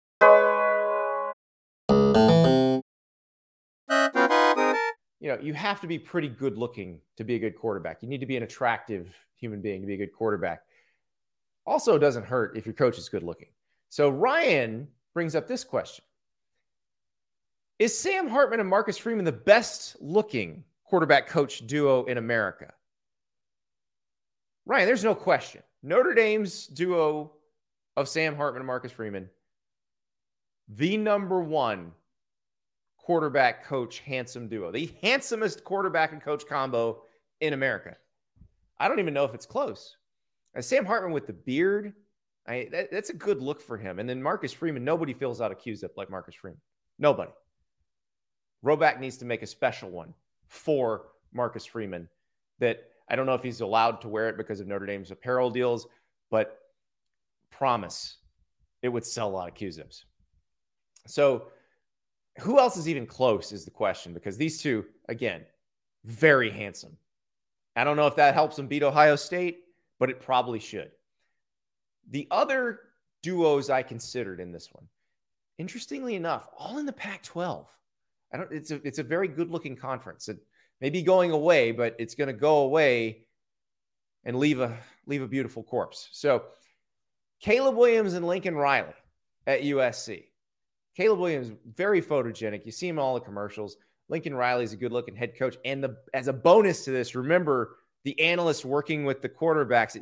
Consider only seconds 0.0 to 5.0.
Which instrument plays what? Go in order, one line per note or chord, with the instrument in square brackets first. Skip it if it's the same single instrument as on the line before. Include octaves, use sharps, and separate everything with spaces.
[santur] G#3 B4 C#5
[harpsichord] C#2
A2
E3
C3
[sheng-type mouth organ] C#4 D#5 E5 F#6 G6
B3 C#4 F4 F#4 F5 G5
D#4 F4 B4 F#5 G#5 C6
C4 D#4 G#4 A#4 D#6
A#4 A5